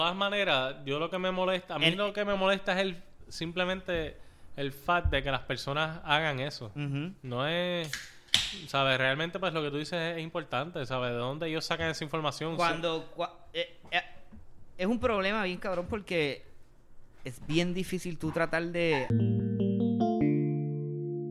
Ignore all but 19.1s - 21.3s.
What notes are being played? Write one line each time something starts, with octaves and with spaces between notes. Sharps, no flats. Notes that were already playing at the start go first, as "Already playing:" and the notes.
Already playing: A2 A#3
G3
A2
G3
A#3
A3 F4
D3